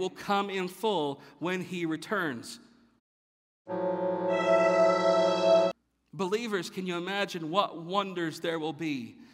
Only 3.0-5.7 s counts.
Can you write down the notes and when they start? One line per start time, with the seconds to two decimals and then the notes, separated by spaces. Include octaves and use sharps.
3.68 A2 F3 F#3
4.27 E5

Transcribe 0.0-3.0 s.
will come in full when he returns.